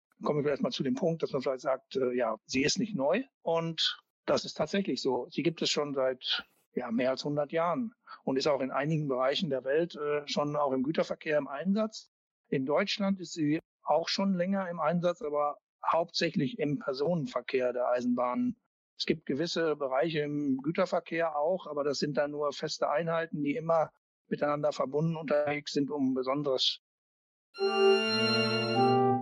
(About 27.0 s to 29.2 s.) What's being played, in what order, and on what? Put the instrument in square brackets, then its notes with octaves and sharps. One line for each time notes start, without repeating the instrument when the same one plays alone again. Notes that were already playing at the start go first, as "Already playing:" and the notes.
[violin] A3 F6 [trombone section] G4
[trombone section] A#2
[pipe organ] B2 G4